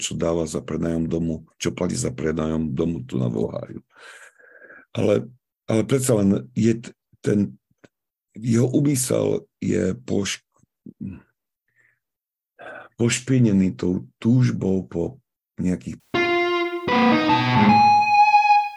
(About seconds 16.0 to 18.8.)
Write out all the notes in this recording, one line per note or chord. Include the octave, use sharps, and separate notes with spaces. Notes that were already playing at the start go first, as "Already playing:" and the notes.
F4
A#3 B4
D#4
B2 A5
A2 G#3
G#5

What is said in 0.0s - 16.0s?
čo dáva za prenajom domu, čo platí za prenajom domu tu na Voháju. Ale ale predsa len je ten, jeho úmysel je poš, pošpinený tou túžbou po nejakých